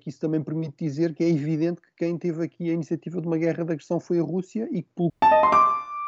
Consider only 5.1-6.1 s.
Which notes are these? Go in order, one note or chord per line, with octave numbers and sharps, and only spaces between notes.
A5
D#5
C6
D6